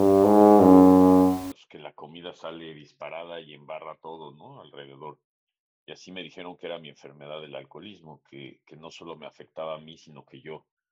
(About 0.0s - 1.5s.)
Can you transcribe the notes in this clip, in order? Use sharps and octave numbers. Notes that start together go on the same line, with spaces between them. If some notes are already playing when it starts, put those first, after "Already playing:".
Already playing: G2
G#2
F#2